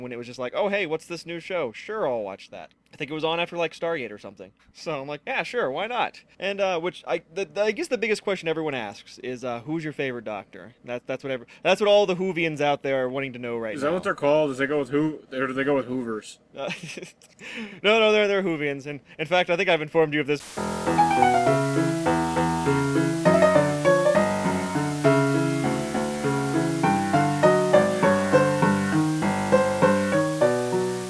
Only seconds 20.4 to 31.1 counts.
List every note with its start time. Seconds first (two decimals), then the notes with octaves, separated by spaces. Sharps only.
20.57 E1
20.87 E2
20.98 G#5
21.11 G5
21.17 B2
21.22 F#5
21.34 F5
21.46 C#3 E5
21.76 E3
22.06 E2
22.36 E2
22.66 C#3
22.95 E3
23.25 F#2 D#5
23.33 E5
23.42 D#5
23.55 D3 D5
23.85 F3 C#5
24.05 D5
24.15 G1 D#5
24.45 F#2
24.75 D3
25.04 C#3 E5
25.34 E3
25.64 D2
25.94 D2
26.24 C#3
26.54 E3
26.83 G2 G5
27.13 D3 F5
27.43 F#3 D#5
27.73 G#1 D5
28.03 G2 C#5
28.32 D3 C5
28.62 G2
28.92 D#3
29.22 G1
29.52 G1 C5
29.82 G2 C5
30.12 D#3 C#5
30.41 B2 D5
30.72 F#3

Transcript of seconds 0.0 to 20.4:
When it was just like, oh, hey, what's this new show? Sure, I'll watch that. I think it was on after like Stargate or something. So I'm like, yeah, sure, why not? And uh, which I, the, the- I guess the biggest question everyone asks is, uh, who's your favorite Doctor? That, that's what every, that's what all the Whovians out there are wanting to know right now. Is now. that what they're called? Does they go with who? Or do they go with Hoovers? Uh, no, no, they're they're Whovians, and in fact, I think I've informed you of this